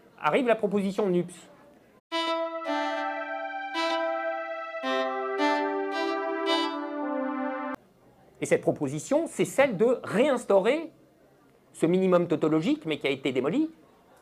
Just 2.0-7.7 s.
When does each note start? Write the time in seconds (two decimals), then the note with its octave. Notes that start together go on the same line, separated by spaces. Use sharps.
2.11 E4 E5
2.65 D4 G5
3.74 E4 E5
4.84 C4 G4
5.39 D4 G4
5.93 E4 G4
6.47 D4 E4
7.01 C4